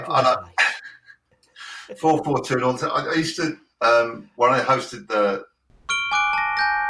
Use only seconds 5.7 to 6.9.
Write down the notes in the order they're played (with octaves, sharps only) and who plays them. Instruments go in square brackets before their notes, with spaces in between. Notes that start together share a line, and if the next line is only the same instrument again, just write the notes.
[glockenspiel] C#6 F6 D7 G7
G#5 D6 F#6 D7
A5 A#6
G#5 G6 A#6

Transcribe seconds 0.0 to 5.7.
Play. I know, four four two and all. I I used to um, when I hosted the